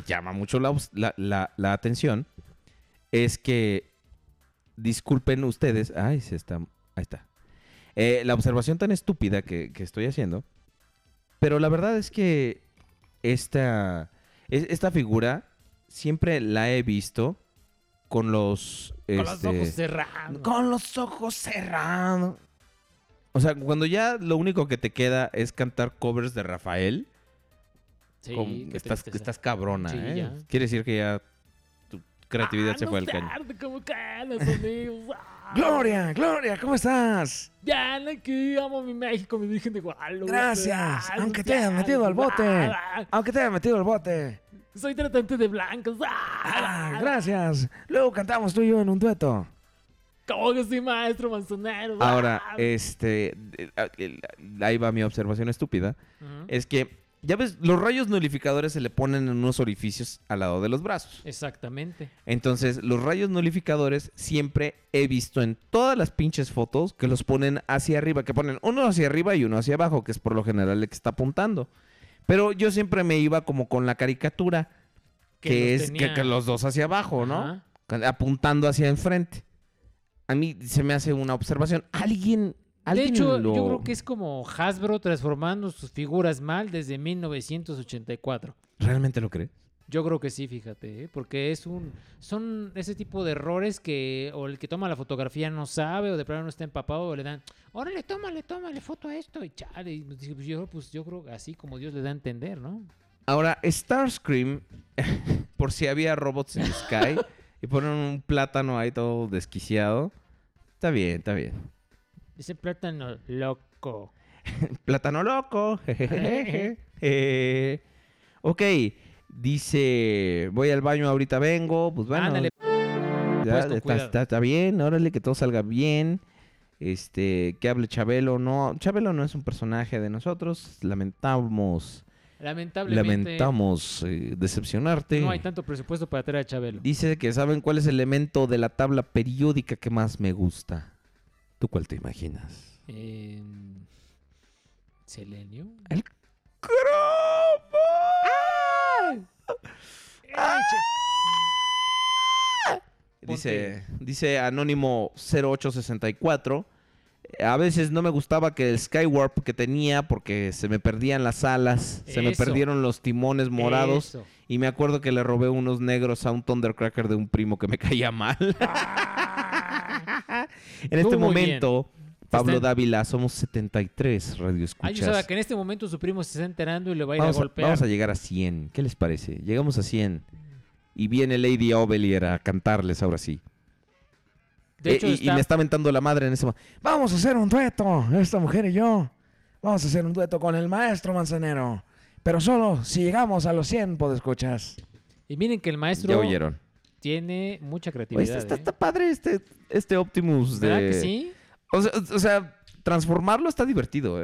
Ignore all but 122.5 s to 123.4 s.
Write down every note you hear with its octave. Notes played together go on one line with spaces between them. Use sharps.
D3 F3 A3 A4
F4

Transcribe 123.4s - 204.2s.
ya, pues, con está, cuidado. está- está bien, órale, que todo salga bien. Este, que hable Chabelo, no. Chabelo no es un personaje de nosotros. Lamentamos, Lamentablemente lamentamos eh, decepcionarte. no hay tanto presupuesto para traer a Chabelo. Dice que saben cuál es el elemento de la tabla periódica que más me gusta. ¿Tú cuál te imaginas? Eh, Selenio. El Dice, dice Anónimo 0864. A veces no me gustaba que el Skywarp que tenía porque se me perdían las alas, se me perdieron los timones morados Eso. y me acuerdo que le robé unos negros a un Thundercracker de un primo que me caía mal. en este momento, Pablo Están- Dávila, somos 73 radio Ay, escuchas. o sea, que en este momento su primo se está enterando y le va a ir vamos, a a, golpear. vamos a llegar a 100. ¿Qué les parece? Llegamos a 100. Y viene Lady Ovelier a cantarles ahora sí. de hecho, Eh, y, y está- me está mentando la madre en ese momento. Vamos a hacer un dueto, esta mujer y yo. Vamos a hacer un dueto con el maestro Manzanero. Pero solo si llegamos a los 100 escuchas. y miren que el maestro Ya oyeron. tiene mucha Oye, creatividad. está- ¿eh? está padre este, este Optimus de... ¿Verdad que sí? O sea, transformarlo está divertido,